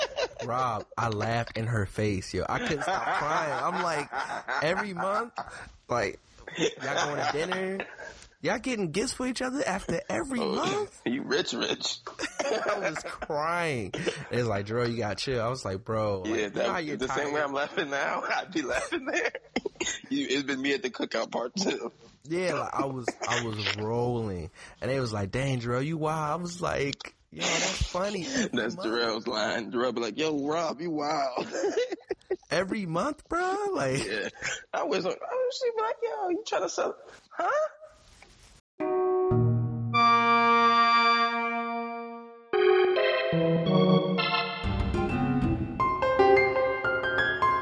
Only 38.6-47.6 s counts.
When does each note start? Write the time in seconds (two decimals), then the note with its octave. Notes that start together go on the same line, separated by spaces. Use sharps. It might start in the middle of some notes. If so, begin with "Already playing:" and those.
38.80 D#4 F#4
39.31 A#2 D#3
39.95 A#3 D6
42.53 F#4 G#4 G5
42.96 C5 D#5 E5 C6
43.32 E3
43.66 D#3 F#3 C#6
44.18 F5 A5 C6 E6
44.64 D2 G#2 G3 D4
44.80 D#2
44.94 D3 G#3 F4 G5
45.09 C#3 B3 C4 E7
45.42 E1 C2 A2 D#4
45.80 C6
46.02 C5
46.19 G4
46.37 C7
46.56 C5
46.84 F6
47.03 G6
47.18 G#6
47.42 C6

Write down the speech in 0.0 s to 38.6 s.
Rob, I laughed in her face, yo. I couldn't stop crying. I'm like, every month, like, y'all going to dinner, y'all getting gifts for each other after every oh, month. you rich, rich. I was crying. It's like, Drew, you got chill. I was like, bro, Yeah, you know how that, you're the same way? I'm laughing now, I'd be laughing there. you, it's been me at the cookout part too. Yeah, like I was, I was rolling, and they was like, "Dang, Drew, you wild." I was like, "Yo, that's funny." Every That's month. Darrell's line. Darrell be like, yo, Rob, you wild. every month, bro. Like, yeah. I was like, oh, she be like, yo, you trying to sell, huh?